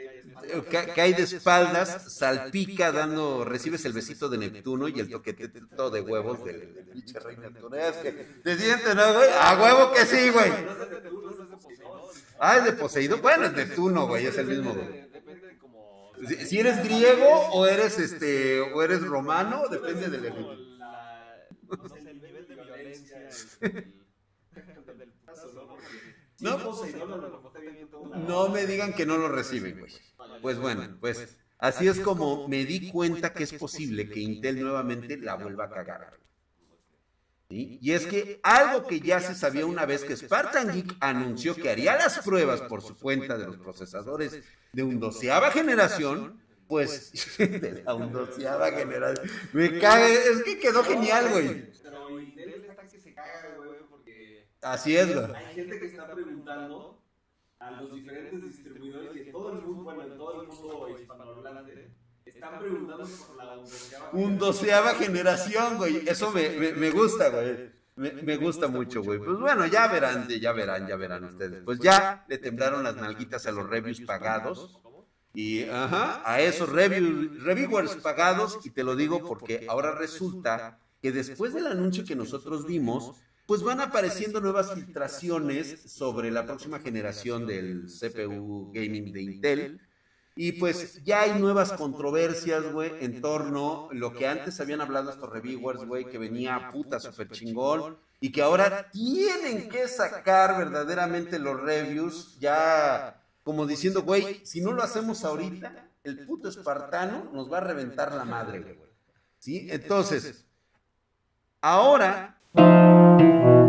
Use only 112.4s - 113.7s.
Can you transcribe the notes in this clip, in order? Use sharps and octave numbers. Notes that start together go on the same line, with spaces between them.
F3 D#4 F4 E5
E3
B2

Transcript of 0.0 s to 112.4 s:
de espaldas. Ca- Cae de espaldas, salpica dando, recibes el besito de Neptuno y el toquetito de huevos del pinche rey Neptuno. Es que te sientes, ¿no, güey? A huevo que sí, güey. No es de Neptuno, es de Poseidón. Ah, es de Poseidón. Bueno, es Neptuno, güey, es el mismo, güey. Si, si eres griego o eres este o eres romano, depende del la, no sé, el nivel de violencia del paso, ¿no? Porque si No. No me digan que no lo reciben, güey. Pues bueno, pues así es como me di cuenta que es posible que Intel nuevamente la vuelva a cagar. ¿Sí? Y es que algo que ya se sabía una vez que Spartan Geek anunció que haría las pruebas por su cuenta de los procesadores de un doceava generación, pues de la undoceava generación. Me caga, es que quedó genial, güey. Pero Intel está que se caga, güey, Así es, güey. hay gente que está preguntando a los diferentes distribuidores en todo el mundo, bueno, en todo el mundo hispanohablante, están preguntando por la undoceava Un doceava generación, güey. Eso me, me, me gusta, güey. Me, me gusta mucho, güey. Pues bueno, ya verán, ya verán, ya verán ustedes. Pues ya le temblaron las nalguitas a los reviews pagados. Y, ajá, a esos review- reviewers pagados. Y te lo digo porque ahora resulta que después del anuncio que nosotros dimos, pues van apareciendo nuevas filtraciones sobre la próxima generación del CPU gaming de Intel. Y pues ya hay nuevas controversias, güey, en torno a lo que antes habían hablado estos reviewers, güey, que venía puta super chingón y que ahora tienen que sacar verdaderamente los reviews ya como diciendo, güey, si no lo hacemos ahorita, el puto espartano nos va a reventar la madre, güey. ¿Sí? Entonces, ahora